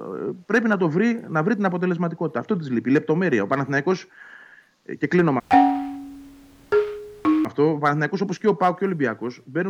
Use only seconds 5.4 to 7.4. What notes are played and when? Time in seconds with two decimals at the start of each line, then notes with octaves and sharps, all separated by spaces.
5.51 C#4 F#5 G5
6.72 G#4
7.25 D#4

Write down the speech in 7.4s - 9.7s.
αυτό. Ο Παναθηναϊκός όπως και ο Πάο και ο Ολυμπιακός